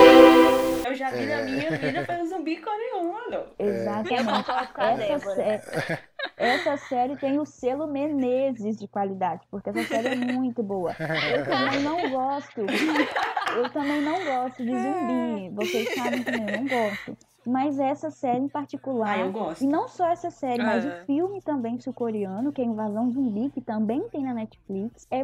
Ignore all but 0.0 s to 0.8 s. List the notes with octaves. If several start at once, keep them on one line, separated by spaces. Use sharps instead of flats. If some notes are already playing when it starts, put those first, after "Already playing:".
Already playing: C4 E4 G4 B4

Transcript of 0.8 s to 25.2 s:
eu já vi na minha vida foi o zumbi coreano. Exatamente. Essa, Débora. sé- essa série tem o selo Menezes de qualidade, porque essa série é muito boa. Eu também não gosto. Eu também não gosto de zumbi. Vocês sabem também, eu não gosto. Mas essa série em particular. Ah, eu gosto. E não só essa série, mas É. o filme também sul-coreano, que é Invasão Zumbi, que também tem na Netflix, é